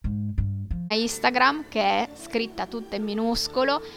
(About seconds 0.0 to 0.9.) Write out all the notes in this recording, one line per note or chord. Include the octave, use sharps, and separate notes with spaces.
G#2
G2
F3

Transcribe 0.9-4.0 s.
Instagram che è scritta tutta in minuscolo,